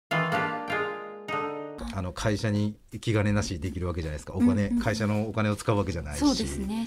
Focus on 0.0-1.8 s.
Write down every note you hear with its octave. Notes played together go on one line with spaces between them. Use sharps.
D#3 E3 F4
A#3 D4 F4 G4
G#3 F4 G5
D3 D#4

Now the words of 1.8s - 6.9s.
あの会社に気兼ねなしできるわけじゃないですか。お金、うんうん。会社のお金を使うわけじゃないし。そうですね。